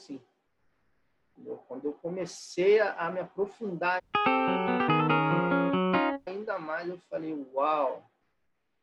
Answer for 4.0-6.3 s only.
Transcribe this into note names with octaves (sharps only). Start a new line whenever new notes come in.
G#4
C4 G4 A4
F#3
B3
G4
D#3 G#4
A4
C#4 G#4 A#4
F3
C#4
F#3
C#4 D#4 F4